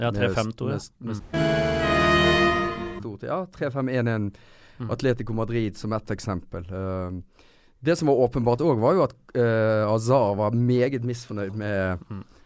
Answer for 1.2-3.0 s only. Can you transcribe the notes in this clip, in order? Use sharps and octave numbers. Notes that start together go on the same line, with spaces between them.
D#2 C#3 A3 E4 F#6
G2 A#3 F4 D#5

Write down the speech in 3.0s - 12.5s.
med ja, 3-5-1-1. Mm. Atletico Madrid som ett eksempel. Uh, det som var åpenbart òg, var jo at uh, Azar var meget misfornøyd med, mm.